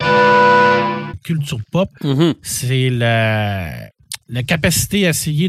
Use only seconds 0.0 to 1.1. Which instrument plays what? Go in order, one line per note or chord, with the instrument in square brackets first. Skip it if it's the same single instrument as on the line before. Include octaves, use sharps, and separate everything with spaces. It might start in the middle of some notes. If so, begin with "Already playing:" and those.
[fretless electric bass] D3 G#3 [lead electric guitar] F4 D5 [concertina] B4